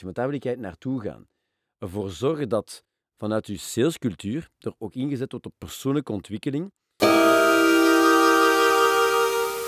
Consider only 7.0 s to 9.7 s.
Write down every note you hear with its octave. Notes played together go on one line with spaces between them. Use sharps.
E4 G4 A#4 D#5 D#6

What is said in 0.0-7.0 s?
Want daar wil ik naartoe gaan. Ervoor zorgen dat vanuit je salescultuur er ook ingezet wordt op persoonlijke ontwikkeling,